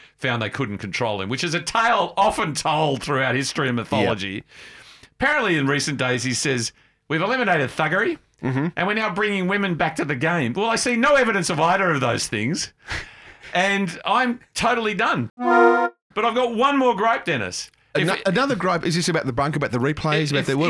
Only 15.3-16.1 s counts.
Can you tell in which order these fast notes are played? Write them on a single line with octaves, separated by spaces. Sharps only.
B3 F4 A#4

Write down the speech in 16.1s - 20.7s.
But I've got one more gripe, Dennis. If- Ano- Another gripe is this about the bunker, about the replays, about the what,